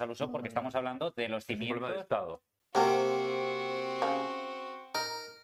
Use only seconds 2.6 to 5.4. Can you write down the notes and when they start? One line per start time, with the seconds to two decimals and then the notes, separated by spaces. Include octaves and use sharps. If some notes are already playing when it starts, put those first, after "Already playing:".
2.75 C3 F#3 A#3 C4 F#4 A#4
4.02 C#3 F5
4.95 D#4 A#4